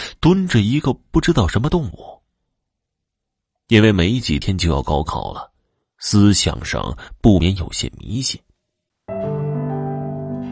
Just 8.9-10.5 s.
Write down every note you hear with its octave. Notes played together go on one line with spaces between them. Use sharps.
G2 E5
D3
D3
B3
G3 G5
G3
G2
G2
B3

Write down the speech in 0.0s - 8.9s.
蹲着一个不知道什么动物。因为没几天就要高考了，思想上不免有些迷信，